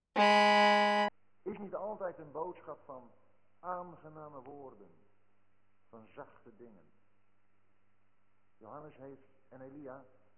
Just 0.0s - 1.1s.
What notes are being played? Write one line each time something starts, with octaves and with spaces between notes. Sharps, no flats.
G#3 B5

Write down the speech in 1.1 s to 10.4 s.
is niet altijd een boodschap van aangename woorden, van zachte dingen. Johannes heeft en Elia,